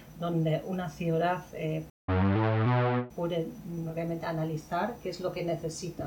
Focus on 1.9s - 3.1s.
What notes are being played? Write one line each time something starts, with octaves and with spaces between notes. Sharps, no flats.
F#2
G2
A2
B2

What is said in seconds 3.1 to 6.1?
puede realmente analizar qué es lo que necesita,